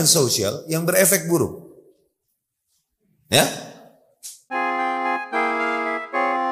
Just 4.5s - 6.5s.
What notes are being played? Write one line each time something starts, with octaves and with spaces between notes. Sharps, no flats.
C4 F4 G#4 G#5
G5
G#5
A#3 E4 G#4 G5
F5
E5
C4 F4 G#4 C#5